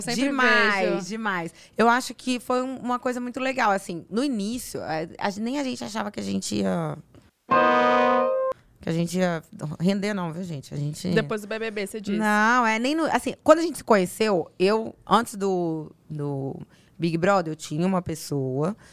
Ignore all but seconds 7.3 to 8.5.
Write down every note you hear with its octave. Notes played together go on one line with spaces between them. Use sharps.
B3 A#4 C5 D#5